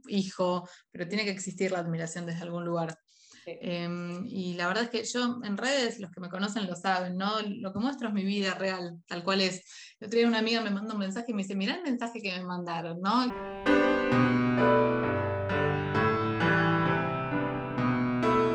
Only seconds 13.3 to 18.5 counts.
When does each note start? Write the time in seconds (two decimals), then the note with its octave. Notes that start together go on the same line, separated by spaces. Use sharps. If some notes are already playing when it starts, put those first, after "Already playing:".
Already playing: G3
13.66 B3 D4 G4 C5
14.12 B2
14.58 A3 E4 B4 D5
15.03 G2
15.49 D3 G3
15.95 A2
16.40 E3 G3
16.85 C3
17.31 G3 B3 D4
17.78 B2
18.23 A3 E4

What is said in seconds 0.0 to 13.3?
hijo, pero tiene que existir la admiración desde algún lugar. Em, y la verdad es que yo en redes, los que me conocen lo saben, ¿no? Lo que muestro es mi vida real, tal cual es. El otro día una amiga me mandó un mensaje y me dice, mirá el mensaje que me mandaron, ¿no?